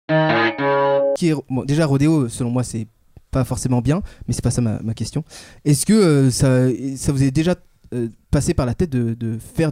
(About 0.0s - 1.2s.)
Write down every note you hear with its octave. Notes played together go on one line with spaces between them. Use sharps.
D#3
A2
C#3